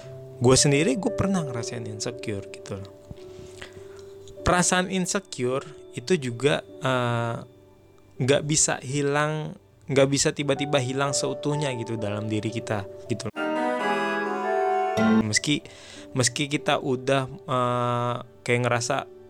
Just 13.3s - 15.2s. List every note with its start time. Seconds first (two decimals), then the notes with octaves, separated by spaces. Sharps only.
13.35 D3 G3 A#3 D#4
13.55 B3
13.79 E3 G#3 C#4 E4 G4 G#4 D6 D#6
14.26 F4 F#4
14.43 G4 A4 E5 F#5
14.97 A3 C4 E4 F5 F6